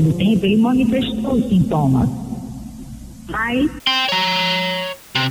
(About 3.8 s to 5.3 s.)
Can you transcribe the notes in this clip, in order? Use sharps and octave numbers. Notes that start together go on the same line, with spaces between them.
G5 C6
C#5 A#5
C3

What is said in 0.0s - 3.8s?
do tempo, ele manifestou os sintomas. Mas